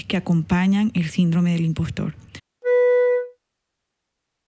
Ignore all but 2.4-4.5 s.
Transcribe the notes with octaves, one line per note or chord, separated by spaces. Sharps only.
B4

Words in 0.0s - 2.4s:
que acompañan el síndrome del impostor.